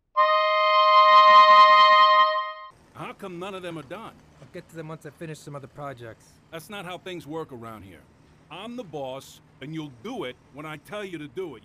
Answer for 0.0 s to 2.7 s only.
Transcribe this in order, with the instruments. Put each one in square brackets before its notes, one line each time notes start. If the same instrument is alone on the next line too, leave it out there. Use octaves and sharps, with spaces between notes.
[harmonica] D#5 C6